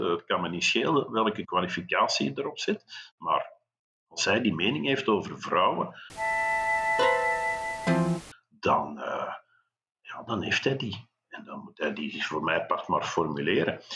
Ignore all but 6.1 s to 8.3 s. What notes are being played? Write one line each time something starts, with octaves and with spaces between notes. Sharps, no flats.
E5 A5
B4 C5 A#5
E3 F3 C4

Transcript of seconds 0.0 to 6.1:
Het kan me niet schelen welke kwalificatie erop zet. Maar als hij die mening heeft over vrouwen,